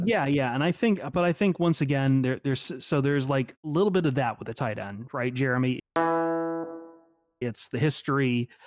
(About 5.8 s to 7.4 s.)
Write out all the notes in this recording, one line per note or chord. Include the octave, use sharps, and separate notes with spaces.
E3